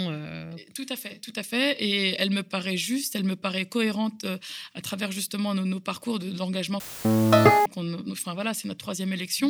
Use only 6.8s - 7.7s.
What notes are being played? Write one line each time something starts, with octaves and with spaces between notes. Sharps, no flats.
A2
D4 D#5 E5
G#4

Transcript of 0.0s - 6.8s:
Euh. Tout à fait, tout à fait. Et elle me paraît juste, elle me paraît cohérente euh, à travers justement nos, parcours d'engagement.